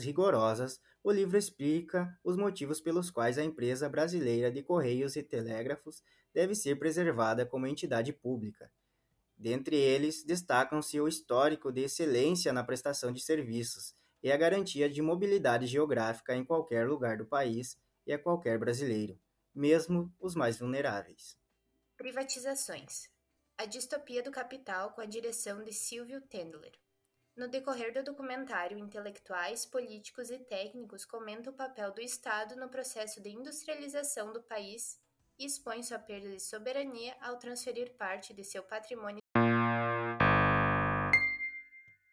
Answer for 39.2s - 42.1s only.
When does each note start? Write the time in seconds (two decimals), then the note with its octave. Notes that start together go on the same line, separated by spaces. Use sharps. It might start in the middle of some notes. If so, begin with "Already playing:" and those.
39.35 A#2
40.20 G1
41.13 C7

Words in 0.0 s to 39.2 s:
rigorosas, o livro explica os motivos pelos quais a empresa brasileira de Correios e Telégrafos deve ser preservada como entidade pública. Dentre eles, destacam-se o histórico de excelência na prestação de serviços e a garantia de mobilidade geográfica em qualquer lugar do país e a qualquer brasileiro, mesmo os mais vulneráveis. Privatizações. A distopia do capital com a direção de Silvio Tendler. No decorrer do documentário, intelectuais, políticos e técnicos comentam o papel do Estado no processo de industrialização do país e expõem sua perda de soberania ao transferir parte de seu patrimônio